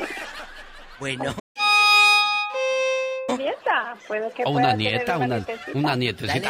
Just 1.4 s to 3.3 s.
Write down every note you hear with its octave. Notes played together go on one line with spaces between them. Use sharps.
G#5 D#6
C5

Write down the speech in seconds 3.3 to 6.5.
Nieta, puede que una nieta, una, nietecita. una nietecita.